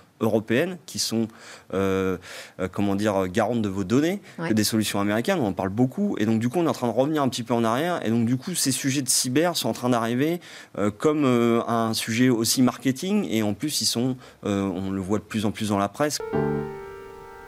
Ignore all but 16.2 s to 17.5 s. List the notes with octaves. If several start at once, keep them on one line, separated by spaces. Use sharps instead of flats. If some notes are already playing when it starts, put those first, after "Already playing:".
Already playing: A4 A#4
D2 D3 A3 G4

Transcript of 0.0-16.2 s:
européennes qui sont, euh, euh, comment dire, garantes de vos données que des solutions américaines. On en parle beaucoup. Et donc, du coup, on est en train de revenir un petit peu en arrière. Et donc, du coup, ces sujets de cyber sont en train d'arriver euh, comme un sujet aussi marketing. Et en plus, ils sont, on le voit de plus en plus dans la presse,